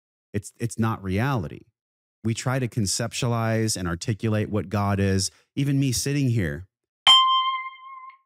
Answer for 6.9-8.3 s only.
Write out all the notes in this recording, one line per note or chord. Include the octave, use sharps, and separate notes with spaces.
C6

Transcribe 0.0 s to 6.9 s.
It's it's not reality. We try to conceptualize and articulate what God is. Even me sitting here